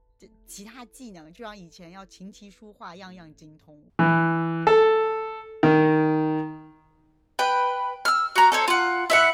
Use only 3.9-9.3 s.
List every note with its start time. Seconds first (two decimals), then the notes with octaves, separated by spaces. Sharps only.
3.99 E3
4.67 A4
5.63 D#3
7.39 B4 G5
8.05 E6 F6
8.36 F#4 A#5
8.52 A4 C5 C#5
8.68 F4 F#5
9.10 E4 E5 F#5